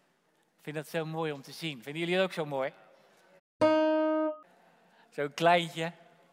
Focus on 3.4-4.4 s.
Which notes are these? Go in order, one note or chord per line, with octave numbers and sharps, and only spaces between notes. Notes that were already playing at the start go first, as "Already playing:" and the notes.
D#4